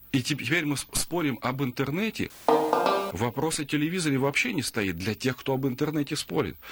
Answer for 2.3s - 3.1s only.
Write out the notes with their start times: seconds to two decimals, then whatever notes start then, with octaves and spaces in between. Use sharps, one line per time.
2.48 D#3
2.73 F3
2.86 G3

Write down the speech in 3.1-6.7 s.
Вопрос о телевизоре вообще не стоит для тех, кто об интернете спорит.